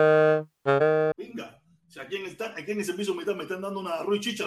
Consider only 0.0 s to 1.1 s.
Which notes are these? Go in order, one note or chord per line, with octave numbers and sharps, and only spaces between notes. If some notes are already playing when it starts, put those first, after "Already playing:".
Already playing: D#3
C#3
D#3